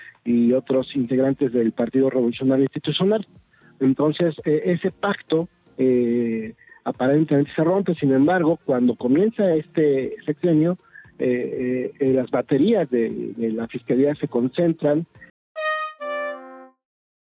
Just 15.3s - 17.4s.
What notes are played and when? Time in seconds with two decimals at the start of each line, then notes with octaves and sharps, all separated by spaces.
15.56 D#5
16.01 C4 F4 D5